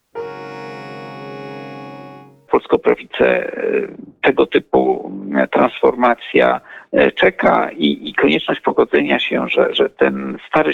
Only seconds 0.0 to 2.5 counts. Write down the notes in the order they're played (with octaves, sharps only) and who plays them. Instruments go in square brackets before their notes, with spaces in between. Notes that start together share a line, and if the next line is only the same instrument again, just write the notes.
[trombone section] G#1 C#3 [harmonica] F#3 G#4 [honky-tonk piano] A#4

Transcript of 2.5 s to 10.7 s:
polsko-prawice e, tego typu mm, transformacja e, czeka i, i, konieczność pogodzenia się, że, że ten stary